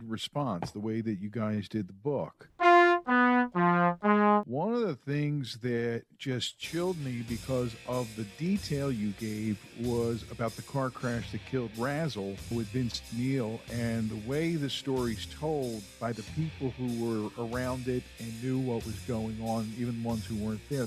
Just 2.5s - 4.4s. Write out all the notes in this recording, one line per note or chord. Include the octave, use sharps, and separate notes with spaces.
F4
B3
F3
G#3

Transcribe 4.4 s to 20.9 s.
One of the things that just chilled me because of the detail you gave was about the car crash that killed Razzle with Vince Neil and the way the story's told by the people who were around it and knew what was going on, even ones who weren't there.